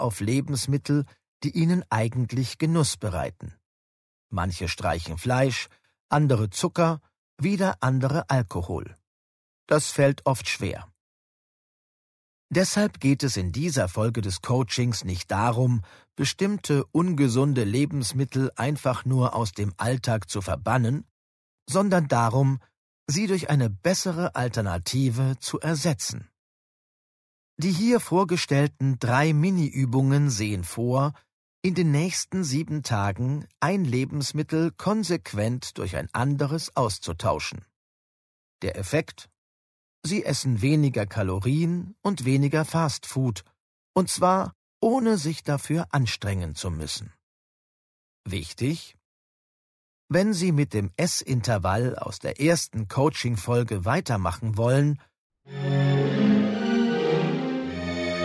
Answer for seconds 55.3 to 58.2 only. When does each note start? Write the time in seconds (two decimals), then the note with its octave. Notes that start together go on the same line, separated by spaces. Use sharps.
55.44 C#3 F#3 A6
55.89 A2 G#3 A3 C4 G#4
56.40 A#3 G4 F#6
56.83 D#3 E3 F#3 G4 G#4 A#4
57.19 C4
57.59 F2 D#5 A6 C#7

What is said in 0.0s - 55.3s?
auf Lebensmittel, die ihnen eigentlich Genuss bereiten. Manche streichen Fleisch, andere Zucker wieder andere Alkohol. Das fällt oft schwer. Deshalb geht es in dieser Folge des Coachings nicht darum, bestimmte ungesunde Lebensmittel einfach nur aus dem Alltag zu verbannen, sondern darum, sie durch eine bessere Alternative zu ersetzen. Die hier vorgestellten drei Mini-Übungen sehen vor, in den nächsten sieben Tagen ein Lebensmittel konsequent durch ein anderes auszutauschen. Der Effekt? Sie essen weniger Kalorien und weniger Fastfood, und zwar ohne sich dafür anstrengen zu müssen. Wichtig? Wenn Sie mit dem Essintervall aus der ersten Coaching-Folge weitermachen wollen,